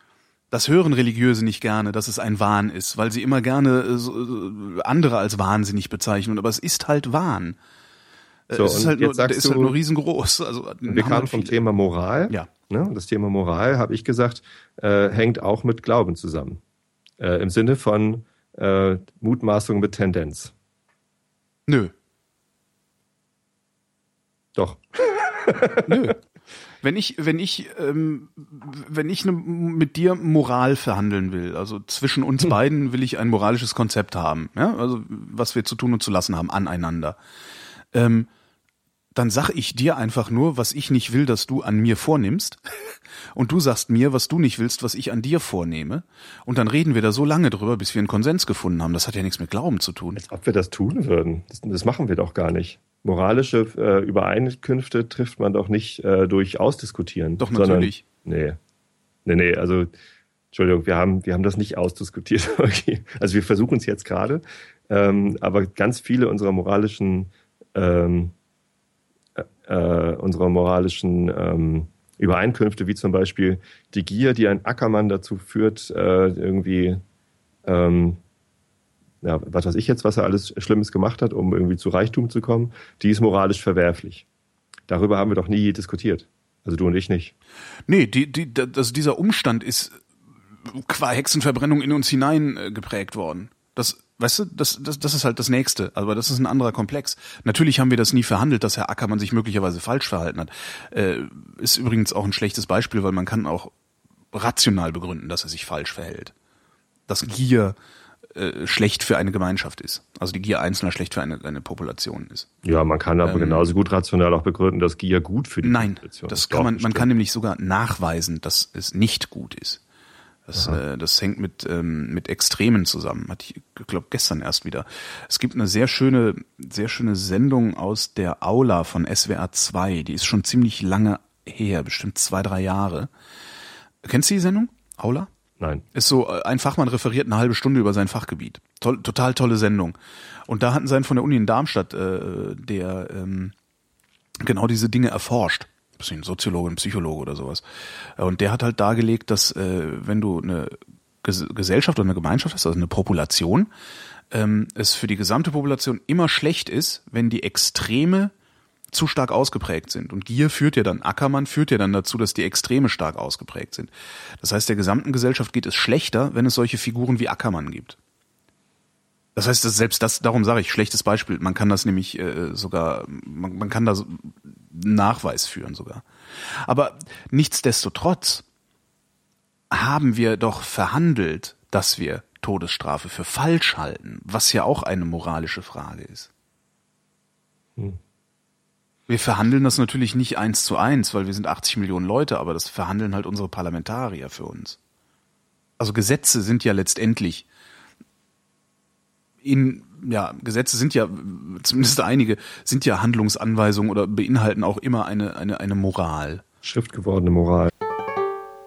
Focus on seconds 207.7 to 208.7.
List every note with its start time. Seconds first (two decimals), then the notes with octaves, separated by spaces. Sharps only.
207.81 A4
207.90 D5
207.99 G5
208.08 C#5
208.16 G4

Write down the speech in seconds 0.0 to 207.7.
Das hören Religiöse nicht gerne, dass es ein Wahn ist, weil sie immer gerne äh, andere als wahnsinnig bezeichnen. Aber es ist halt Wahn. So, es ist halt nur, ist halt nur riesengroß. Also Wir kamen halt vom. Thema Moral. Ja. Ne? Das Thema Moral, habe ich gesagt, äh, hängt auch mit Glauben zusammen. Äh, Im Sinne von äh, Mutmaßung mit Tendenz. Nö, Doch. nö. Wenn ich, wenn ich, ähm, wenn ich ne, mit dir Moral verhandeln will, also zwischen uns Hm. beiden will ich ein moralisches Konzept haben, ja, also was wir zu tun und zu lassen haben aneinander, ähm, dann sag ich dir einfach nur, was ich nicht will, dass du an mir vornimmst, und du sagst mir, was du nicht willst, was ich an dir vornehme, und dann reden wir da so lange drüber, bis wir einen Konsens gefunden haben. Das hat ja nichts mit Glauben zu tun. Ob wir das tun würden, das, das machen wir doch gar nicht. Moralische äh, Übereinkünfte trifft man doch nicht äh, durch Ausdiskutieren. Doch, sondern- natürlich. Nee. Nee, nee, also Entschuldigung, wir haben, wir haben das nicht ausdiskutiert. Okay. Also wir versuchen es jetzt gerade, ähm, aber ganz viele unserer moralischen ähm, äh, unserer moralischen ähm, Übereinkünfte, wie zum Beispiel die Gier, die ein Ackermann dazu führt, äh, irgendwie ähm, ja, was weiß ich jetzt, was er alles Schlimmes gemacht hat, um irgendwie zu Reichtum zu kommen, die ist moralisch verwerflich. Darüber haben wir doch nie diskutiert. Also du und ich nicht. Nee, die, die, also dieser Umstand ist qua Hexenverbrennung in uns hinein geprägt worden. Das, weißt du, das, das, das ist halt das Nächste. Aber das ist ein anderer Komplex. Natürlich haben wir das nie verhandelt, dass Herr Ackermann sich möglicherweise falsch verhalten hat. Äh, ist übrigens auch ein schlechtes Beispiel, weil man kann auch rational begründen, dass er sich falsch verhält. Dass Gier äh, schlecht für eine Gemeinschaft ist. Also die Gier Einzelner schlecht für eine, eine Population ist. Ja, man kann aber genauso gut rational auch begründen, dass Gier gut für die Ähm. Nein, Population das ist. kann Doch, man, man bestimmt. kann nämlich sogar nachweisen, dass es nicht gut ist. Das, äh, das hängt mit, ähm, mit Extremen zusammen. Hatte ich, glaube gestern erst wieder. Es gibt eine sehr schöne, sehr schöne Sendung aus der Aula von SWR 2. Die ist schon ziemlich lange her, bestimmt zwei, drei Jahre. Kennst du die Sendung? Aula? Nein. Ist so, äh, ein Fachmann referiert eine halbe Stunde über sein Fachgebiet. Toll, total tolle Sendung. Und da hatten sie einen von der Uni in Darmstadt, äh, der ähm, genau diese Dinge erforscht. Bisschen Soziologe, ein Psychologe oder sowas. Und der hat halt dargelegt, dass äh, wenn du eine Ges Gesellschaft oder eine Gemeinschaft hast, also eine Population, ähm, es für die gesamte Population immer schlecht ist, wenn die Extreme zu stark ausgeprägt sind. Und Gier führt ja dann, Ackermann führt ja dann dazu, dass die Extreme stark ausgeprägt sind. Das heißt, der gesamten Gesellschaft geht es schlechter, wenn es solche Figuren wie Ackermann gibt. Das heißt, dass selbst das, darum sage ich, schlechtes Beispiel. Man kann das nämlich äh, sogar, man, man kann da so Nachweis führen sogar. Aber nichtsdestotrotz haben wir doch verhandelt, dass wir Todesstrafe für falsch halten, was ja auch eine moralische Frage ist. Wir verhandeln das natürlich nicht eins zu eins, weil wir sind 80 Millionen Leute, aber das verhandeln halt unsere Parlamentarier für uns. Also Gesetze sind ja letztendlich in, ja, Gesetze sind ja, zumindest einige, sind ja Handlungsanweisungen oder beinhalten auch immer eine, eine, eine Moral. Schriftgewordene Moral.